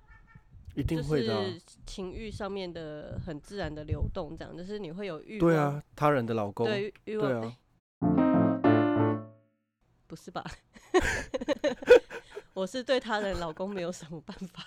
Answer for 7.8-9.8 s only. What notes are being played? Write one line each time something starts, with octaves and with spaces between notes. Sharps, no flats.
F2 D3 F3 A3
C4 D#4
A2 F3 A3
A2 A3 D4 F4
A2 A3